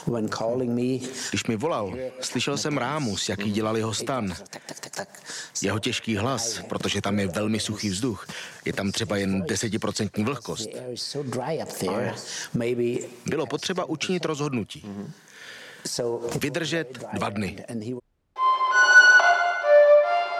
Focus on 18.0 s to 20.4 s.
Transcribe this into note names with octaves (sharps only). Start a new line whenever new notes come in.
C6
F#6
F5
D5
F5